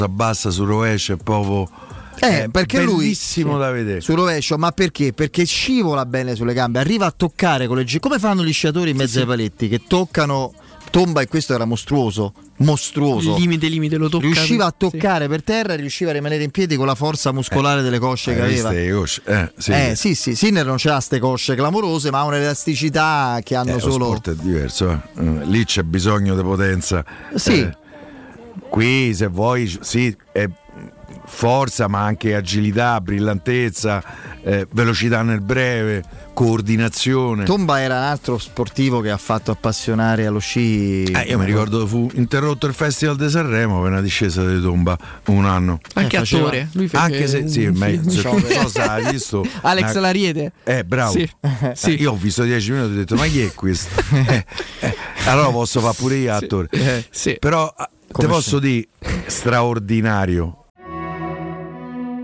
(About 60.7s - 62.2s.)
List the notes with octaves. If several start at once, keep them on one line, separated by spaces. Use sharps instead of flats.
D#2 E3 E4 F#4 C#5
B3